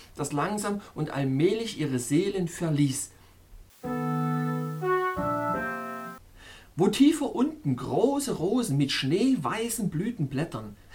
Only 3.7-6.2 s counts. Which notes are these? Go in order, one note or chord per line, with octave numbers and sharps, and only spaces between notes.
D#3 B3 A4
F#4
A#2 F3 D4 E5
C3 F3 A#3 C4